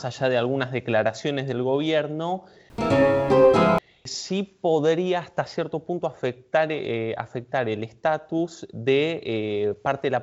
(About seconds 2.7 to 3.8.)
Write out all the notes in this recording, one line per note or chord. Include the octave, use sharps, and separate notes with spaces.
E3 A#3
C#3 C#4
G4 C5
F3 G#3 B3 G#4 E5